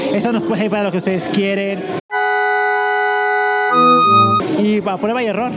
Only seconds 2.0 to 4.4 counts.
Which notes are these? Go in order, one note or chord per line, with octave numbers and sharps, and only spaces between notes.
G#4 F#5 B5
E3 B3 D#6
A2 G3